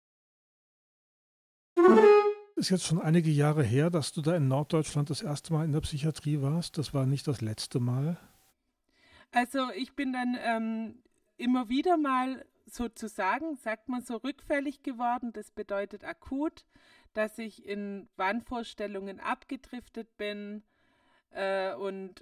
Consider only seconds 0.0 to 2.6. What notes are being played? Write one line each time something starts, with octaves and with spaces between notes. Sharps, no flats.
F4
F#4
A3
A4
G#4